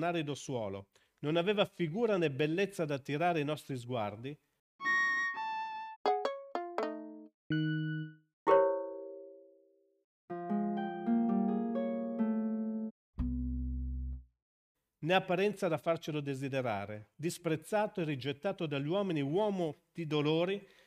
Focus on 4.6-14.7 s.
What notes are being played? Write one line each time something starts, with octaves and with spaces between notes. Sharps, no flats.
C#6 A#6
A5
G#4 F#5
C#5
F4
A3 D#4
D#3 F#6
E4 G4 A#4 C5 C#5
F3
G#3
G5
A#3
G3
G#4
C#5
A3
C2 B3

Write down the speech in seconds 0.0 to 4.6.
arido suolo. Non aveva figura né bellezza da attirare i nostri sguardi,